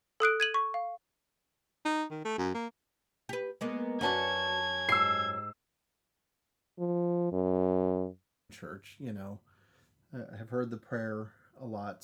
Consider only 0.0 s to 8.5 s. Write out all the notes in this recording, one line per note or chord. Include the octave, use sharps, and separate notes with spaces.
A4 D#6 F#6 D7
G#6 D#7 F#7
C#6
F5
D#4
D#3
A3
F#2
A#3
G4 B4
G#3 A#3 B3
F#2 C#4 F#4 B4 D5 A5 G#6
G#2 G4 E6 C7
F3
F#2